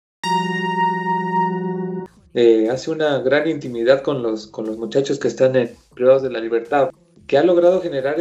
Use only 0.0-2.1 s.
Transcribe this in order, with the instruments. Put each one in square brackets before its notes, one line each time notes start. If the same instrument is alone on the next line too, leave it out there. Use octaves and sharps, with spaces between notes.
[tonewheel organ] F3 G3 F#4 [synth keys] A#5